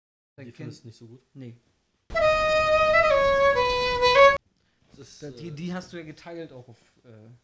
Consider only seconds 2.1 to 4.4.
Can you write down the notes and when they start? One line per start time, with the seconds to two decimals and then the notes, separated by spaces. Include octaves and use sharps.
2.14 E5
2.20 D#5
2.93 E5
3.02 D#5
3.10 C#5
3.54 B4
4.00 B4
4.15 C#5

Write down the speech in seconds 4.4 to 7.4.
Das ist, da, die, äh, die hast du ja geteilt auch auf äh,